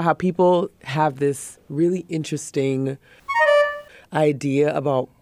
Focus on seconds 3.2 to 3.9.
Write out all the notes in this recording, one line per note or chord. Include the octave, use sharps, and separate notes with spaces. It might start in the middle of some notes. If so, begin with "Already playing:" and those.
C#6
A#5
D#5
D5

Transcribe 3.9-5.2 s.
idea about